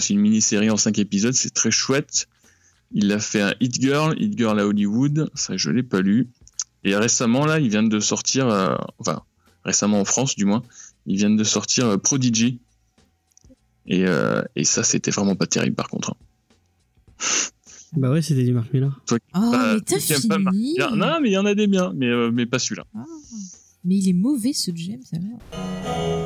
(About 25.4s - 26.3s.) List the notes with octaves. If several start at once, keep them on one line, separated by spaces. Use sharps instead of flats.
F#2 D#3
E2 C#3 G#3 B3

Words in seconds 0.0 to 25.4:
C'est une mini-série en cinq épisodes. C'est très chouette. Il a fait un Hit Girl, Hit Girl à Hollywood. Ça, je l'ai pas lu. Et récemment là, ils viennent de sortir, euh, enfin récemment en France du moins, ils viennent de sortir euh, Prodigy. Et, euh, et ça, c'était vraiment pas terrible par contre. hein. Bah ouais, c'était du Mark Millar. Oh, Bah, mais t'as fini. Non, mais il y en a des biens, mais euh, mais pas celui-là. Ah. Mais il est mauvais ce James alors.